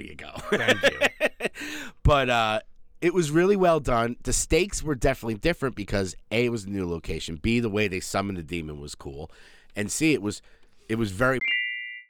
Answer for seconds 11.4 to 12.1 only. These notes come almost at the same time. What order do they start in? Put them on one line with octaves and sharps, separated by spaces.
C7 D7 F7 B6